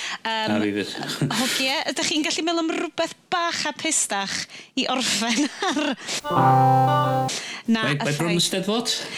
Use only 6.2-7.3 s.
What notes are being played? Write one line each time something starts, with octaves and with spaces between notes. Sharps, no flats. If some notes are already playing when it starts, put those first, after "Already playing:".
D4
F3
C3 E3 C4
D4
C4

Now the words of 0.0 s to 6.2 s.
Um, A fi fydd. Hogie, ydych chi'n gallu meddwl am rhywbeth bach a pistach i orffen ar